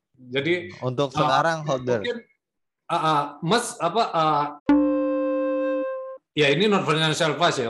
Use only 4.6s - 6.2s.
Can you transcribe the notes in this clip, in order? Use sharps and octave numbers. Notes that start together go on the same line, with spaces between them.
D4 C5